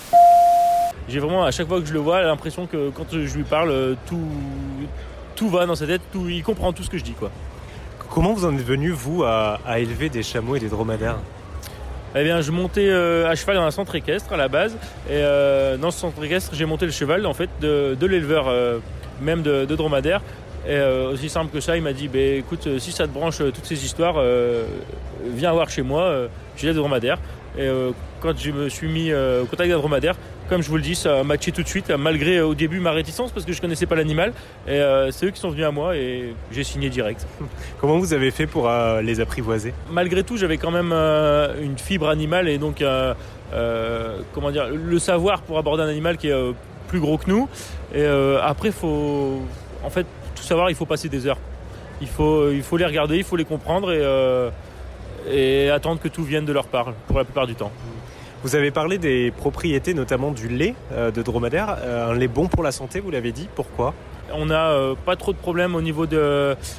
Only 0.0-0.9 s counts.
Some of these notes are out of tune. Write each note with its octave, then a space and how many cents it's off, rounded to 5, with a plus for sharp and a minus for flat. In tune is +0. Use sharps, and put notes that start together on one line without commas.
F5 -5